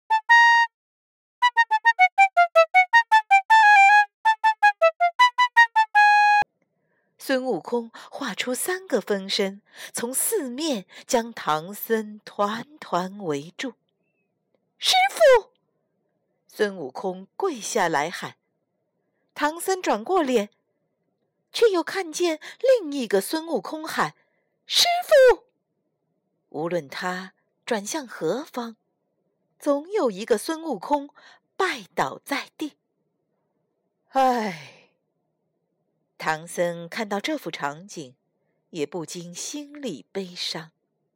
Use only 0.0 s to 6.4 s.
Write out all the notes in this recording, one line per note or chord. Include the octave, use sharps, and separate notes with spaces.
A5
A#5
B5
A#5
A5
A#5
F#5
G5
F5
E5
F#5
A#5
A5
G5
A5
G#5
G5
G#5
A5
A5
G#5
E5
F5
B5
B5
A#5
A5
G#5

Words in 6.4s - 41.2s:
孙悟空画出三个分身，从四面将唐僧团团围住。师傅！孙悟空跪下来喊。唐僧转过脸，却又看见另一个孙悟空喊：“师傅！”无论他转向何方，总有一个孙悟空拜倒在地。唉，唐僧看到这幅场景，也不禁心里悲伤。